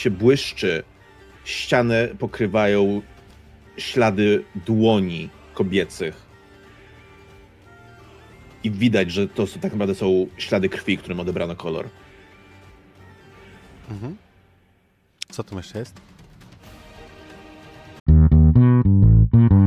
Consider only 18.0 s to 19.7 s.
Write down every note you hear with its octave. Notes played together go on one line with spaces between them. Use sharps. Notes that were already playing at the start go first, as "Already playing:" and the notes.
D#2
D#2
B2
G2
A1
A#2
G2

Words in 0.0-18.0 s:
się błyszczy, ściany pokrywają ślady dłoni kobiecych. I widać, że to są, tak naprawdę są ślady krwi, którym odebrano kolor. Mhm. Co tu jeszcze jest?